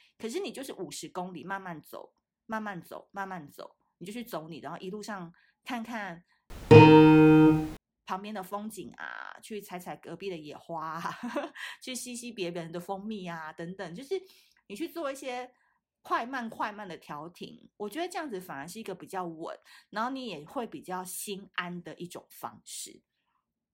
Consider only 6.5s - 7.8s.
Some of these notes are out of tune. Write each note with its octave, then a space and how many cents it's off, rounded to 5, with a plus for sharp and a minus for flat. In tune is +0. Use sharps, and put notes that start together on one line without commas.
D#3 +0 D#4 +0 A#4 -15